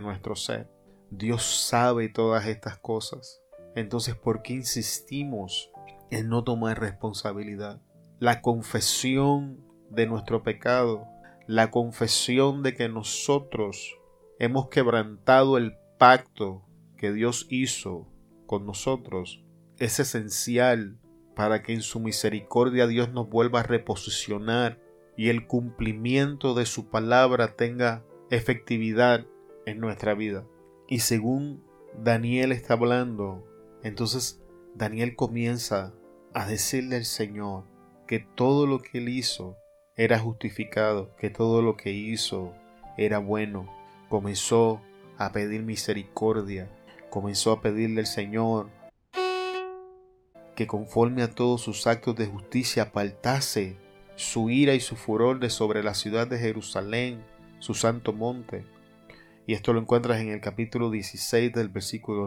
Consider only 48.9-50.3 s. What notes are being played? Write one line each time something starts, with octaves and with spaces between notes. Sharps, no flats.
F#4